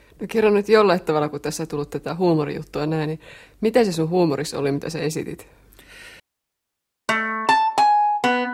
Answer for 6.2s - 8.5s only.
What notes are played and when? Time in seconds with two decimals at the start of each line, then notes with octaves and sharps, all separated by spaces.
7.09 A3
7.49 A5
7.78 G#5
8.24 B3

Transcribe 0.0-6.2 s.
No kerro nyt jollain tavalla, kun tässä on tullut tätä huumorijuttua näin, niin mitä se sun huumoris oli, mitä sä esitit?